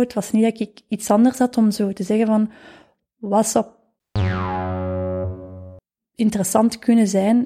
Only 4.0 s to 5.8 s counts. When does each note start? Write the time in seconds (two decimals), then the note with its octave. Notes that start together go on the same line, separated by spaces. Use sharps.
4.16 G#2
4.20 F#2